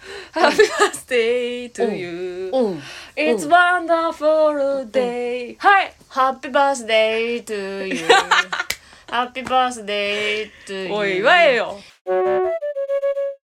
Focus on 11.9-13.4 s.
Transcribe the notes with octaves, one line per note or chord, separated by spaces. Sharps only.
F#4 C#5
D5
E5
D5
C#5
C#5
C#5
C#5